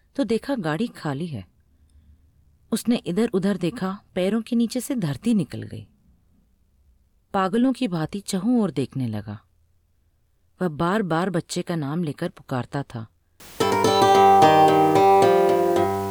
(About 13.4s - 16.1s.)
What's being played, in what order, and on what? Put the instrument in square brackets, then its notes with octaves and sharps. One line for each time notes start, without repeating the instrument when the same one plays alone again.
[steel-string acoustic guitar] G2 A4
A#4
G3 A4
G4
G2
D#3 G4
G2
G3
F3
G2
G2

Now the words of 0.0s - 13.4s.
तो देखा गाड़ी खाली है। उसने इधर उधर देखा पैरों के नीचे से धरती निकल गई। पागलों की भांति चहू और देखने लगा। वह बार बार बच्चे का नाम लेकर पुकारता था,